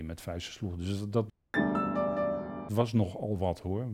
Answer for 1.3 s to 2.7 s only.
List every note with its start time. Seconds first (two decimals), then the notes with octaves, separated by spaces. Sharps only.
1.54 E1 D2 D3 G3 A6
1.75 E6
1.95 D5
2.17 D5